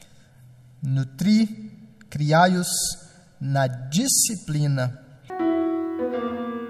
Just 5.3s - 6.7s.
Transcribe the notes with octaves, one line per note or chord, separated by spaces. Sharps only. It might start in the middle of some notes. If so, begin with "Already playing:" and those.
Already playing: F#4
E4
B3
A#3
A#3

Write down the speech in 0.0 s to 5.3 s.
nutrir, criai-os na disciplina